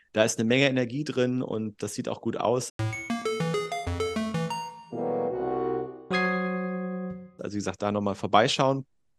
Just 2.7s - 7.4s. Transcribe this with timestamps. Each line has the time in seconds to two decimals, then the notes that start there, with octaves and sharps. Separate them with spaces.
2.79 A2
2.93 C#7
3.10 A#3
3.25 A4
3.40 E3
3.54 G#4
3.72 F5
3.87 F2
4.00 A4
4.16 A3
4.34 E3
4.50 A#5
4.93 B2 E3 F#3 G3 A3 A#3
5.31 C2 F#4
6.11 F#3 F#4 C5 D#6 G#6 C7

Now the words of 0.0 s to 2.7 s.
da ist eine Menge Energie drin und das sieht auch gut aus.